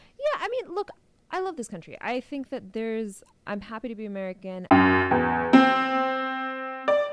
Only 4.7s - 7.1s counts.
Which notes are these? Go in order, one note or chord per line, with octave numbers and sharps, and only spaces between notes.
F#2
E2
C4
D5